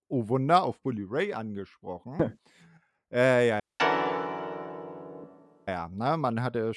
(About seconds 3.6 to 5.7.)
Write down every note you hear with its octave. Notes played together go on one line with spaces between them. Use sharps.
F#2 D3 E3 A#4 F#5 A5